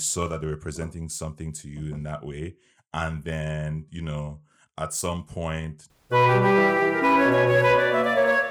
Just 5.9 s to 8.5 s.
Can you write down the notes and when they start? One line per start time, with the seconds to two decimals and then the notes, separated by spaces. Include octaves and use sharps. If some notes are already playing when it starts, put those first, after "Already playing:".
6.11 B2 B4
6.27 G4
6.34 G3
6.41 G4
6.56 E3
6.80 E3
6.93 A#4
7.02 C#4 B4
7.17 C#5
7.25 B2
7.32 C#5
7.47 B2 C#5
7.62 B4
7.70 B2
7.77 D5
7.92 A#3 E5
8.04 D5
8.15 A#3 C#5
8.26 C#5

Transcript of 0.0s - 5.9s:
saw that they were presenting something to you in that way, and then, you know, at some point